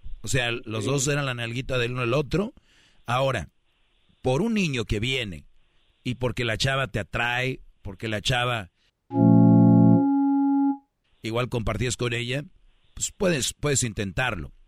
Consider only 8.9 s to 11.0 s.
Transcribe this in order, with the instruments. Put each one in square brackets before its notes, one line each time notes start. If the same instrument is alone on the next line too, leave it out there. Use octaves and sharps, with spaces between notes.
[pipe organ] A#2 F3 A3 C#4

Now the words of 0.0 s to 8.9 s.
O sea, los dos eran la nalguita del uno al otro. Ahora, por un niño que viene y porque la chava te atrae, porque la chava